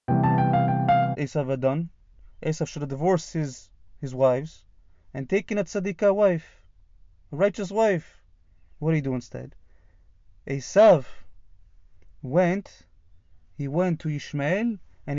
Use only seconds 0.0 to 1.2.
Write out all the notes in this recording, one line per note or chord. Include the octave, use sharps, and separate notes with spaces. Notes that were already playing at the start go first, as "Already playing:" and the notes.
C3 E3 G3 B3 G5
A5
G5
F5
G5
F5